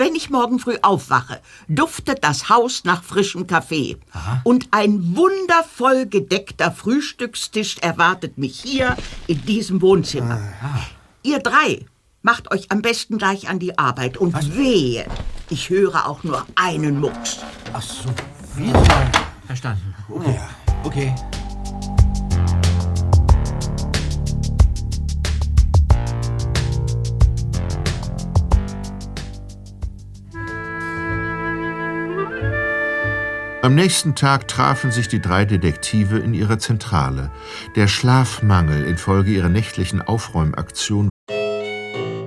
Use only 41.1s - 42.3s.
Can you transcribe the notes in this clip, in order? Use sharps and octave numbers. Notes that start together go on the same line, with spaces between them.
G#2 E5
F#5
A1 A2